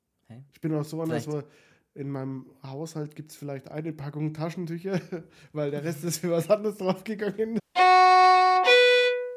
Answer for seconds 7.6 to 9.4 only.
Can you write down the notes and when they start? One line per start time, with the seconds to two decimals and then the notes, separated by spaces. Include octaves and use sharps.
7.76 F#4
8.65 B4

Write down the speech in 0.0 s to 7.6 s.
Hey. Ich bin auch so anders, weil in meinem Haushalt gibt es vielleicht eine Packung Taschentücher, weil der Rest ist für was anderes draufgegangen.